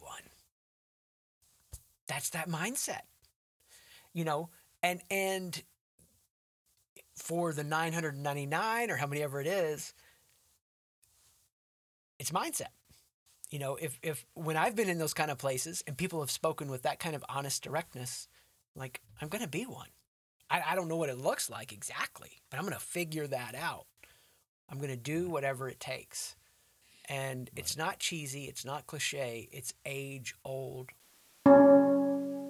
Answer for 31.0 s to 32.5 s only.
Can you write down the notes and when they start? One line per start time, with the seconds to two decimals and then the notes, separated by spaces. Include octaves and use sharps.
31.46 C#4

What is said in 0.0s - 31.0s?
one." That's that mindset you know and and for the 999 or how many ever it is it's mindset. You know if if when i've been in those kind of places and people have spoken with that kind of honest directness like i'm going to be one. I, I don't know what it looks like exactly but i'm going to figure that out. I'm going to do whatever it takes. And right. it's not cheesy it's not cliche it's age old